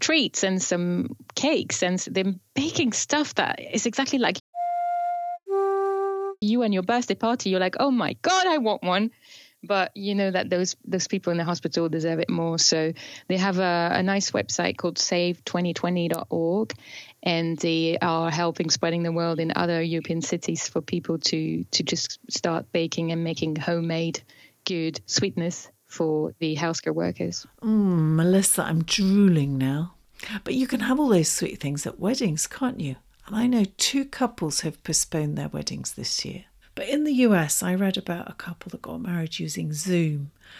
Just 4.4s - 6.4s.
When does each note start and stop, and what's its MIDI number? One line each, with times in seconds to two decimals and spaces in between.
4.56 5.35 77
5.48 6.30 67